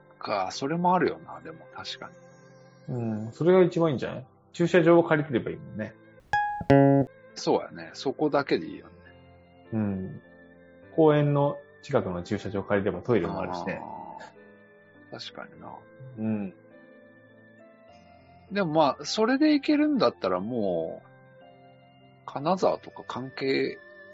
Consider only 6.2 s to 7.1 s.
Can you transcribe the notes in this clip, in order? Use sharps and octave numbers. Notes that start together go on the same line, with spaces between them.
G#5
C#3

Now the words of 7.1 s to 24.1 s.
そうやね。そこだけでいいよね。うん。公園の近くの駐車場借りればトイレもあるしね。確かにな。うん。でもまあ、それで行けるんだったらもう、金沢とか関係